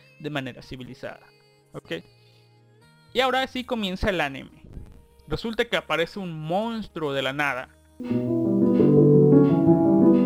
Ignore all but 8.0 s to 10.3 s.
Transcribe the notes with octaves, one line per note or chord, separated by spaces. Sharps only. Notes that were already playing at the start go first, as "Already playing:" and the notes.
Already playing: B3
B2
E4
G3
B3
D3
D3
F#3
C#4
E3
E3
G3
B3